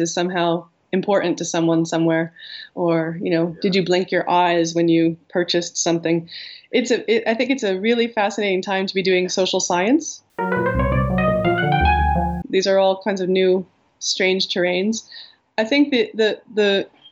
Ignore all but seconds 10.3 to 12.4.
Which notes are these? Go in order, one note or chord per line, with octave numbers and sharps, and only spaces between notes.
F#3 A#4
B4
A#2
C5
C2
C#5
C2 D5
F#3
D#5
A#2
F3 F5
F#5
D3
G5
D2 G#5
D2
F3